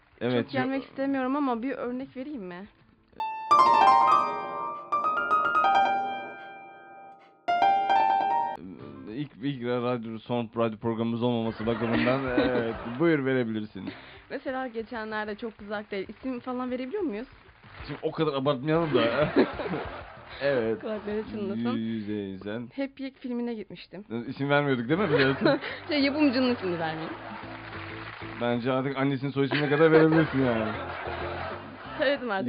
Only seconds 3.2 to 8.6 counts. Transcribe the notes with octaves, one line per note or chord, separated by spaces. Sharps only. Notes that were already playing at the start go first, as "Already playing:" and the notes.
Already playing: A5
D6
C6
A#5
A5
G5
C6
A#5
C6
D#6
D6
D6
D#6
F6
D#6
F6
D#6
G5
G5
G5
F5
G5
G5
A5
G5
G5
G5
A#5